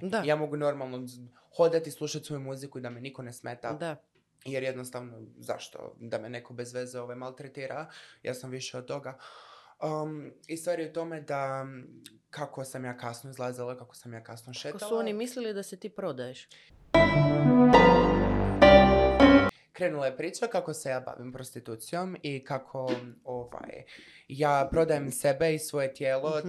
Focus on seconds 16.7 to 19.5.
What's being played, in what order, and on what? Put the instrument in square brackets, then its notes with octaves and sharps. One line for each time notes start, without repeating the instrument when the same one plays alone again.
[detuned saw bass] G1 [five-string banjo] E4
[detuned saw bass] D3
B3
[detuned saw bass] G1 [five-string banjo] F3 B4 A#5
[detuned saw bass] C2 [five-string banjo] F4 G4 D5
[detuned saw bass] G2 [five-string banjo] C4 C#4